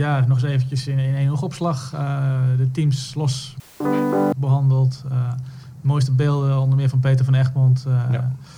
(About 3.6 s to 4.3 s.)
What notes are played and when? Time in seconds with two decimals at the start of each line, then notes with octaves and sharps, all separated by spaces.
3.80 D3 G3 B3
4.12 D3 G3 B3